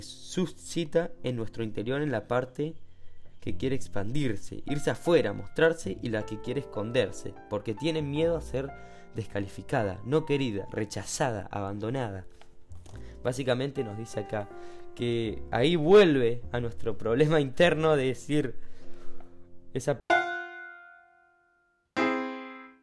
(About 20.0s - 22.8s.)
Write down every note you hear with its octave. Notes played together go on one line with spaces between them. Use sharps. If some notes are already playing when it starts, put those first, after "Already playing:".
F4 F5 F#5
C4 E4 G#4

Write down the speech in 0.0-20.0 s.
suscita en nuestro interior en la parte que quiere expandirse, irse afuera, mostrarse y la que quiere esconderse, porque tiene miedo a ser descalificada, no querida, rechazada, abandonada. Básicamente nos dice acá que ahí vuelve a nuestro problema interno de decir, esa